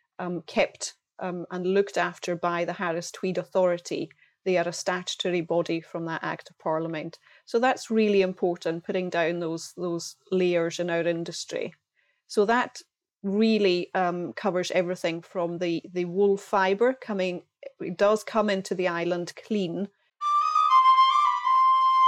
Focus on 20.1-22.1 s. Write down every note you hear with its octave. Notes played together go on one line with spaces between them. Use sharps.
D6
D#6
D6
C6
C6
C6
D6
B5
C6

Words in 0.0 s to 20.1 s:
um, kept um, and looked after by the Harris Tweed Authority. They are a statutory body from that Act of Parliament. So that's really important, putting down those those layers in our industry. So that really um, covers everything from the the wool fibre coming. It does come into the island clean,